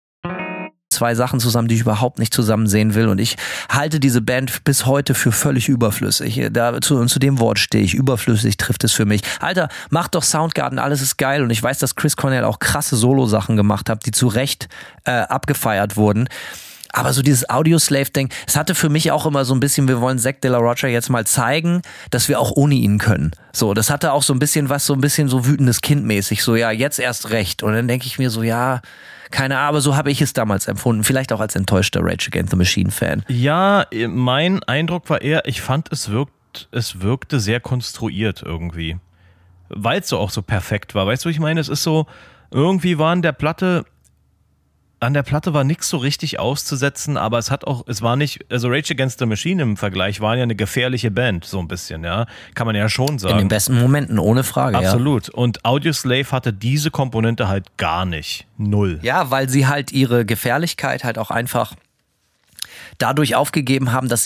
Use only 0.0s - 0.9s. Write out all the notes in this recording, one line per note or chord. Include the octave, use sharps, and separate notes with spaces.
F3 F#3 A3 D#4